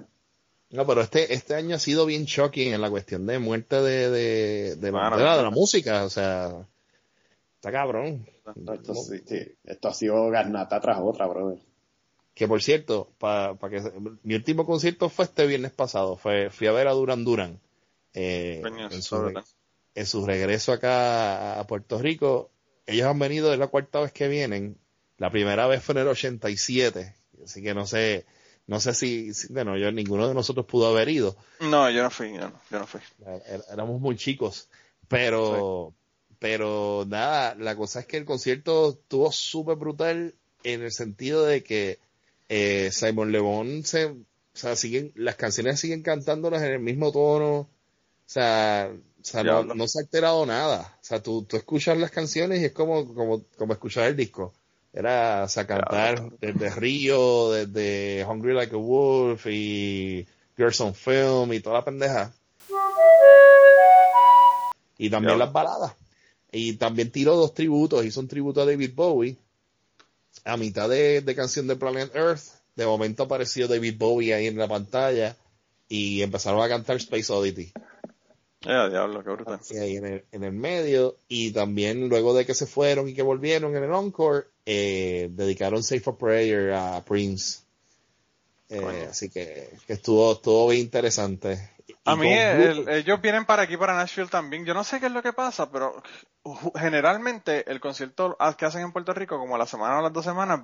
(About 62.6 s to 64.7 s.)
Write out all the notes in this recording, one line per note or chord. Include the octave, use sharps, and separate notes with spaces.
G4
E5
C#5
F#5
B5